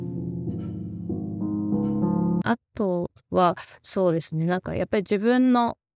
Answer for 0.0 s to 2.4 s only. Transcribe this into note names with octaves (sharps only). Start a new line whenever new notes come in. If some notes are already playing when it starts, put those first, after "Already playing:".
Already playing: E1 C#3 F3
E2
G#1
F3
G#1
G#2
C#2
F3